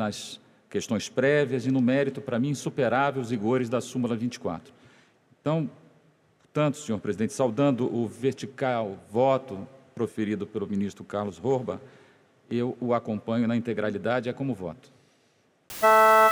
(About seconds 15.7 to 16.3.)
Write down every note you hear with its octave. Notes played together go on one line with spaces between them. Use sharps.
A3 E5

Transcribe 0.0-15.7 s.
nas questões prévias e no mérito, para mim, insuperável os rigores da súmula 24. Então, portanto, senhor presidente, saudando o vertical voto proferido pelo ministro Carlos Horba, eu o acompanho na integralidade, é como voto.